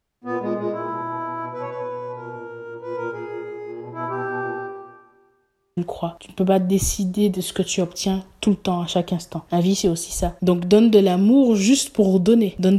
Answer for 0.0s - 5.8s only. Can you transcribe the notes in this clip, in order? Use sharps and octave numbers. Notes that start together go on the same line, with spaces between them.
A#2 B3
A#2 G#3
A#2 G#3
A#2 E4
B2
B2
B2
B2
B2 B4
C#5
B2 B4
B2
B2
A#2 A#4
A#2
A#2
A#2
A#2 B4
A#2 A#4
A#2 G#4
A#2
A#2
A#2
B2
B2 E4
B2 G4
B2
A#2